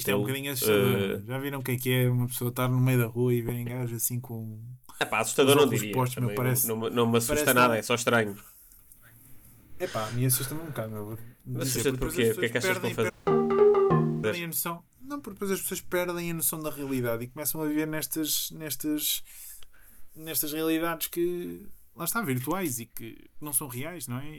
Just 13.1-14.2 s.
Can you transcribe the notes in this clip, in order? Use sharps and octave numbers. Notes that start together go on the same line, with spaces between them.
D#3 A#3 G4
G4
G#4
G4
D#3 A#3 F4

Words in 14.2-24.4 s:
Perdem a noção. Não, porque depois as pessoas perdem a noção da realidade e começam a viver nestas, nestas, nestas realidades que lá está, virtuais e que não são reais, não é?